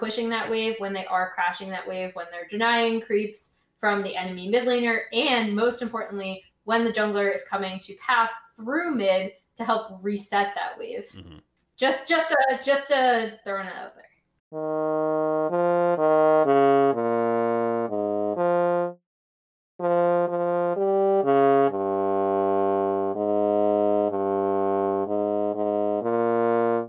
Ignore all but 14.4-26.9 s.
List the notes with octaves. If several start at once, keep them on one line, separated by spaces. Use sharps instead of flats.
D#3
F3
D#3
C#3
A#2
G#2
F3
F3
F3
G3
C#3
G2
G#2
G2
G#2
G#2
A#2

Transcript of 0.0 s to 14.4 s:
pushing that wave, when they are crashing that wave, when they're denying creeps from the enemy mid laner, and most importantly, when the jungler is coming to path through mid to help reset that wave. Mm-hmm. Just just a just a throwing it out there.